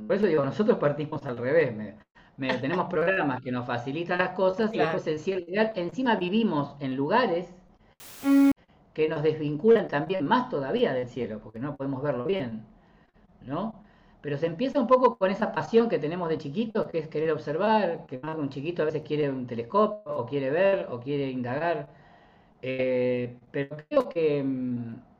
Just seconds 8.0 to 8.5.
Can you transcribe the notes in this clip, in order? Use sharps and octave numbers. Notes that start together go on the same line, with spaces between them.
C#4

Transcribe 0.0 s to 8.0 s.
Por eso digo, nosotros partimos al revés, tenemos programas que nos facilitan las cosas y después el cielo, encima vivimos en lugares